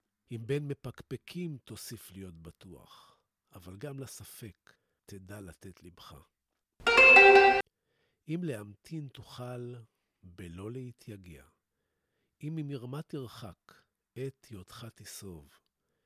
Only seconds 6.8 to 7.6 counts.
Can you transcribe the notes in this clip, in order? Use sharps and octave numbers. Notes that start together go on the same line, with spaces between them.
A#4
C5
G4
G4